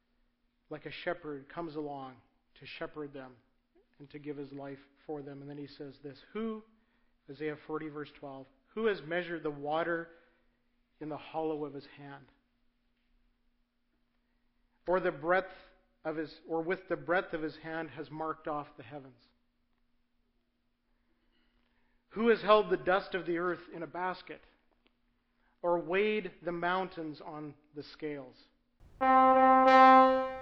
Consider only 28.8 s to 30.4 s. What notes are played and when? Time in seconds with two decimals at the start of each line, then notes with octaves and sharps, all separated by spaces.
29.01 C4
29.34 C4
29.66 C4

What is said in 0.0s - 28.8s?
like a shepherd, comes along to shepherd them and to give his life for them. And then he says this Who, Isaiah 40, verse 12, who has measured the water in the hollow of his hand? Or the breadth of his or with the breadth of his hand has marked off the heavens? Who has held the dust of the earth in a basket? Or weighed the mountains on the scales,